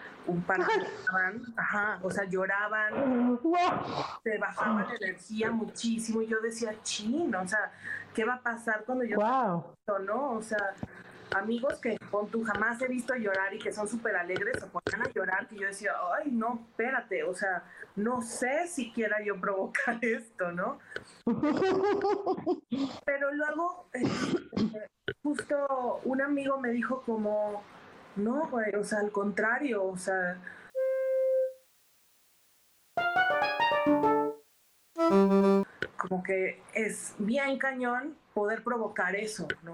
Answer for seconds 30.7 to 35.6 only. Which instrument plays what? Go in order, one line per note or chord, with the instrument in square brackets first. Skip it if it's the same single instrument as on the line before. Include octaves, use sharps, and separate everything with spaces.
[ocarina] C5
[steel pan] F5
F#5
D5
G#5
A#5
D5
D4
A4
[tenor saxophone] E4
G3
G3
G3